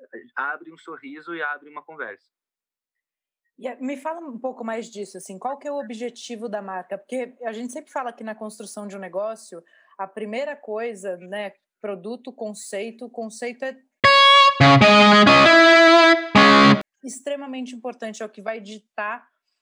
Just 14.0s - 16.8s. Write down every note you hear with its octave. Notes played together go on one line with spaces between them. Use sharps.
C#5
C#3
G#3 D#5
C#4 D#5
E4
G#3 C#4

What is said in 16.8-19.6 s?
extremamente importante, é o que vai ditar